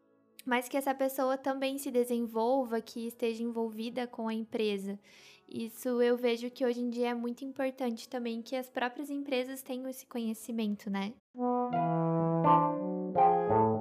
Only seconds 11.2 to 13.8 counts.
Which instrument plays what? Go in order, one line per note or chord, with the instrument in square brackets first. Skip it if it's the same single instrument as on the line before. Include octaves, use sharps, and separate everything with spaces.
[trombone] B3
[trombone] E3 [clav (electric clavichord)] B4 F5
[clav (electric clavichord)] D4 C5
[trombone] F#3
[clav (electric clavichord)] F3 G5 [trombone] G#4
[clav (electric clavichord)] A2